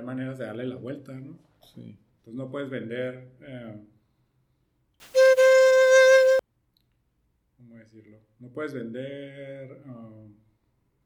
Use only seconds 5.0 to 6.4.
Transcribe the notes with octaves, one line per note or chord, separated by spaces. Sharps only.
C5
C5